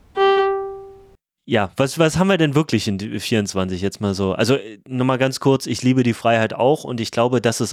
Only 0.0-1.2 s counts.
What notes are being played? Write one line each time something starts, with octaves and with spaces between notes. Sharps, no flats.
G4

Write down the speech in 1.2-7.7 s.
ja, was, was haben wir denn wirklich in 24 jetzt mal so? Also, äh, nochmal ganz kurz, ich liebe die Freiheit auch und ich glaube, das ist